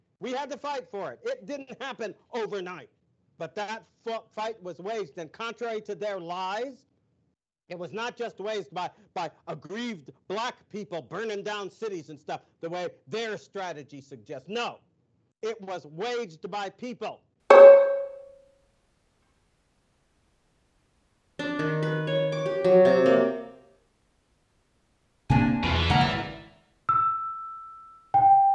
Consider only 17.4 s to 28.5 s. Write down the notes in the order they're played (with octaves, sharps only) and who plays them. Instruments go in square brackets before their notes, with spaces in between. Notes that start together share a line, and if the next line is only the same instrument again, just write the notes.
[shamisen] C5 C#5
[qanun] D4
D#3
B4
C#5
D6
G4
F#3
C3
A#3
[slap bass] C3 A#3 C4 [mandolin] D4 G#5
[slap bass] E2 [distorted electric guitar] B2 F4
[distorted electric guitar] E3
[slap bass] C#3 G#3 A#3 [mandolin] F#5 A#5 F6
[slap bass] G#1 [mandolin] D5
[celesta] E6
G5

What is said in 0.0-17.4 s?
We had to fight for it. It didn't happen overnight, but that fight was waged, and contrary to their lies, it was not just waged by, by aggrieved black people burning down cities and stuff, the way their strategy suggests. No, it was waged by people